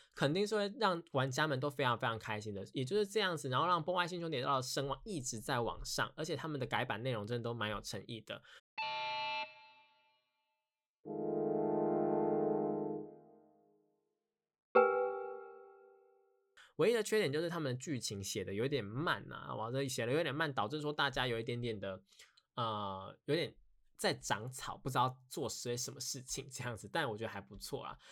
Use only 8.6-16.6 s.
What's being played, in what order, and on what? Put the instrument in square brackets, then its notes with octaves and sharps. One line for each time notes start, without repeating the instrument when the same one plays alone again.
[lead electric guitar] D#5 A5
[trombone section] F2 D#3 G#3 A3 F4 A4
[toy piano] G4 A#4 B4 G5 G#5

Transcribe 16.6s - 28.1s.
唯一的缺点就是他们的剧情写的有点慢呐，往这写的有点慢，导致说大家有一点点的呃，有点。在长草，不知道做些什么事情这样子，但我觉得还不错啦。